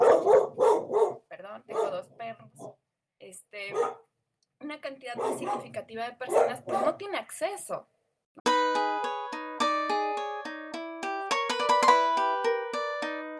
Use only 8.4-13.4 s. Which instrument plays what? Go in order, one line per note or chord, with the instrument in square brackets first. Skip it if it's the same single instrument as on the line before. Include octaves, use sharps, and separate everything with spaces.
[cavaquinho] D#4 B4 B5
G#4
C#5
D#4
D#4 D5 D6
G#4
C#5
D#4
E4
G4
A#4 C#5 C#6
B4 B5
D5
B4 B5
C6
E4 B4 B5
G4
A#4
D5
D#4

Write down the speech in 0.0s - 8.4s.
perdón, tengo dos perros, este, una cantidad muy significativa de personas pues no tiene acceso.